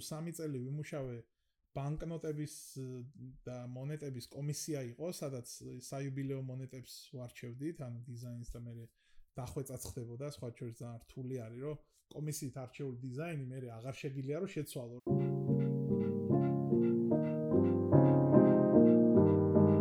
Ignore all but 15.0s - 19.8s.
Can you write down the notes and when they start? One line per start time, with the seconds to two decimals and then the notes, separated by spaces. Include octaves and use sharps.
15.07 C#3 G3 C#4 F4
15.47 C#3 G3 A#3
15.89 G#2 G3 A#3
16.29 C#3 F3 G#3 C#4 F4
16.70 A#2 F3 A#3
17.10 D#3 A#3 D#4
17.51 G2 F3 C4
17.92 C#3 F3 C4 D#4
18.33 C3 F3 G#3 C4 D#4
18.73 A#2 F3 A#3 D#4
19.15 G2 D#3 G3
19.55 G2 D#3 G#3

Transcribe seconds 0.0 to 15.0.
3 წელი ვიმუშავე ბანკნოტების და მონეტების კომისია იყო, სადაც საიუბილეო მონეტებს ვარჩევდით, ან დიზაინს და მე დახვეწაც ხდებოდა, სხვა შორის ძალიან რთული არის, რომ კომისიით არჩეული დიზაინი მე აღარ შეგილია რომ შეცვალო